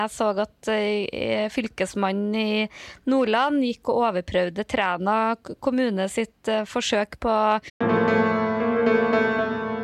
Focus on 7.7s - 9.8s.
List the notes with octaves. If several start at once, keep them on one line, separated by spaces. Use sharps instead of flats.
A2 F3 A#3
A3
A3
A#3
A#3
A3
A3
A3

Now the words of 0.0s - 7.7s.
Jeg så at fylkesmannen i Nordland gikk og overprøvde Træna kommune sitt forsøk på